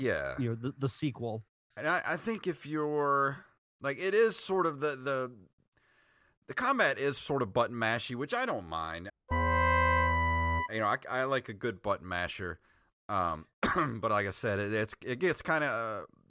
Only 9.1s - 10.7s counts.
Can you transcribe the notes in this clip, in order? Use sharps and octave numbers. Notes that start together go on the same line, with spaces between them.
E2 C5 B5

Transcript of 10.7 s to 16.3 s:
You know, I, I like a good button masher. Um, but like I said, it, it's it gets kind of uh,